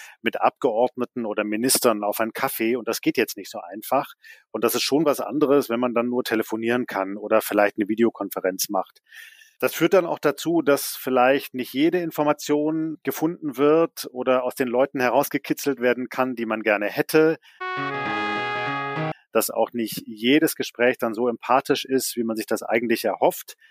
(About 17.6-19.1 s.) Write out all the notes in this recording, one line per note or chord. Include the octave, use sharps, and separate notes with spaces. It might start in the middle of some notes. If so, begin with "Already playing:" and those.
Already playing: F#4
C#3
B2 G#4
G#2
B2
B2
C#3
B2 D#3